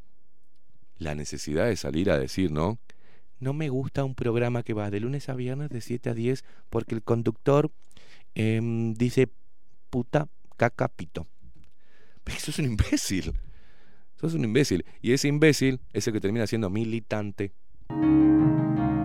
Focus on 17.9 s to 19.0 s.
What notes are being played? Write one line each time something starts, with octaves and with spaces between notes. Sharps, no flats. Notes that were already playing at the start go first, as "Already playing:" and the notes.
Already playing: C#3 A#3 D#4
C#2 C#4
C4
C3 D#3 C4
G#3
C#2 A#3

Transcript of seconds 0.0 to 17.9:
La necesidad de salir a decir, ¿no? No me gusta un programa que va de lunes a viernes de 7 a 10 porque el conductor eh, dice puta, caca, pito. ¿Ves que sos un imbécil? Sos un imbécil. Y ese imbécil es el que termina siendo militante